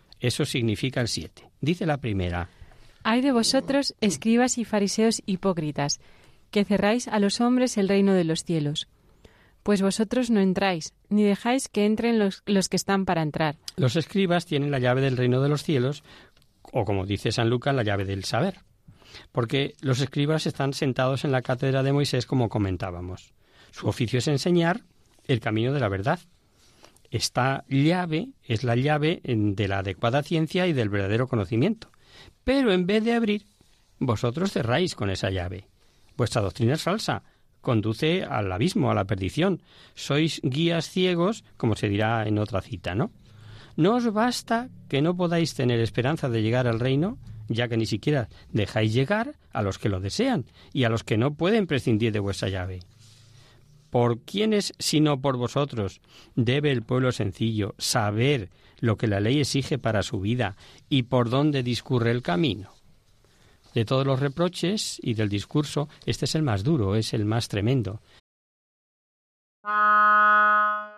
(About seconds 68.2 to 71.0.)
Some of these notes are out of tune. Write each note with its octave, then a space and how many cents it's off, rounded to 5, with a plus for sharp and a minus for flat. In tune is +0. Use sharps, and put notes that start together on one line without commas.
G#3 +20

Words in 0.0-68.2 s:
Eso significa el siete. Dice la primera. Hay de vosotros, escribas y fariseos hipócritas, que cerráis a los hombres el reino de los cielos. Pues vosotros no entráis, ni dejáis que entren los, los que están para entrar. Los escribas tienen la llave del reino de los cielos, o como dice San Lucas, la llave del saber. Porque los escribas están sentados en la cátedra de Moisés, como comentábamos. Su oficio es enseñar el camino de la verdad. Esta llave es la llave de la adecuada ciencia y del verdadero conocimiento. Pero en vez de abrir, vosotros cerráis con esa llave. Vuestra doctrina es falsa, conduce al abismo, a la perdición. Sois guías ciegos, como se dirá en otra cita, ¿no? ¿No os basta que no podáis tener esperanza de llegar al reino, ya que ni siquiera dejáis llegar a los que lo desean y a los que no pueden prescindir de vuestra llave? ¿Por quiénes, sino por vosotros, debe el pueblo sencillo saber lo que la ley exige para su vida y por dónde discurre el camino? De todos los reproches y del discurso, este es el más duro, es el más tremendo.